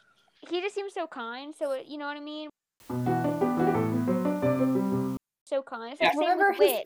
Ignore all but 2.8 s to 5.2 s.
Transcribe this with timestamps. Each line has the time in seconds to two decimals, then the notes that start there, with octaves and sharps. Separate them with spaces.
2.90 B2
3.06 E3 F#4
3.24 D4
3.41 B3 G4
3.57 E3 F#4
3.67 G4
3.74 A2 A4
3.92 B3
4.07 F#3 C5
4.25 D4
4.42 C3 D5
4.59 C4
4.75 G3
4.92 C3